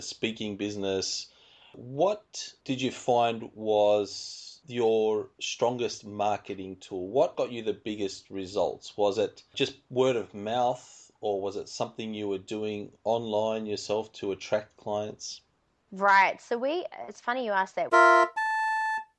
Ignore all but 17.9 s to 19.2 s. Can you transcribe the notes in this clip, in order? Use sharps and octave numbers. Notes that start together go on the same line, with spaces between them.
F4 A#4 E5
A5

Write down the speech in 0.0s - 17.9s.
speaking business, what did you find was your strongest marketing tool? What got you the biggest results? Was it just word of mouth, or was it something you were doing online yourself to attract clients? Right. So we, it's funny you asked that.